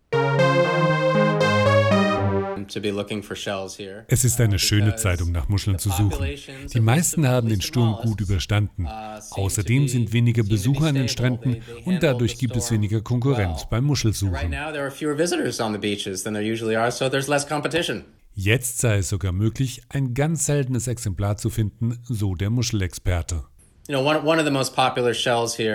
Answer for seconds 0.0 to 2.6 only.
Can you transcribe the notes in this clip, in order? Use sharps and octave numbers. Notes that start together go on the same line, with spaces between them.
C#3 A#4
F3 C5
D#3
D#3
G#3
G#2 C5
G#2 C#5
G3 D#5
G2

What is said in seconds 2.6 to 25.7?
Es ist eine schöne Zeit, um nach Muscheln zu suchen. Die meisten haben den Sturm gut überstanden. Uh, Außerdem sind weniger Besucher an den Stränden und dadurch gibt es weniger Konkurrenz beim Muschelsuchen. Jetzt sei es sogar möglich, ein ganz seltenes Exemplar zu finden, so der Muschelexperte.